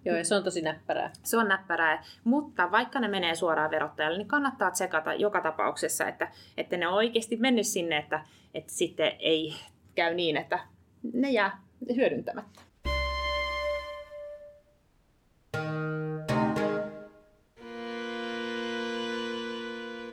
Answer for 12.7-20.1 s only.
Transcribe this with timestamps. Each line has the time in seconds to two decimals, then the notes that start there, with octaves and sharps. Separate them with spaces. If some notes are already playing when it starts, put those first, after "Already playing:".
12.85 C2 D5 C6
15.54 D#3
16.28 D2 C3 D#4
16.56 D#3 G#3
17.62 A#3 F4 B4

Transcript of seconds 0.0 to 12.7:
Joo, ja se on tosi näppärää. Se on näppärää, mutta vaikka ne menee suoraan verottajalle, niin kannattaa tsekata joka tapauksessa, että, että ne on oikeasti mennyt sinne, että, että sitten ei käy niin, että ne jää hyödyntämättä.